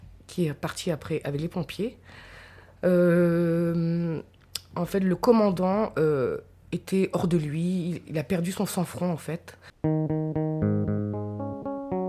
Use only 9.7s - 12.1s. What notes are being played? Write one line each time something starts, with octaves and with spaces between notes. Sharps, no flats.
D#3
D#3
D#3
G#2
G#2
G#3
C#4
C#4
F#3